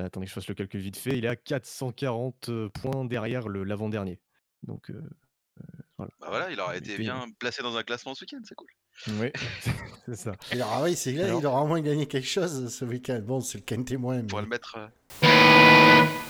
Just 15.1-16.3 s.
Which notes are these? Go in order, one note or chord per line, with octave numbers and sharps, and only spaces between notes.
D#2 A2 B4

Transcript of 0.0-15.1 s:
attendez que je fasse le calcul vite fait. Il est à 440 euh, points derrière l'avant-dernier. Donc euh, voilà. Bah voilà, il aurait été bien placé dans un classement ce week-end, c'est cool. Oui, c'est ça. Alors, oui, c'est là, il aura au moins gagné quelque chose ce week-end. Bon, c'est le Quintet moins. Mais... Pour le mettre,